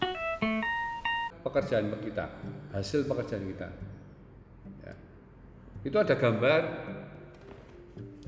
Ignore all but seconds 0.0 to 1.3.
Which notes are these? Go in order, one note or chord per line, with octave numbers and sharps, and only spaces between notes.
F#4
E5
A3
A#5
A#5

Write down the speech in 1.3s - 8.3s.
pekerjaan kita hasil pekerjaan kita Ya. itu ada gambar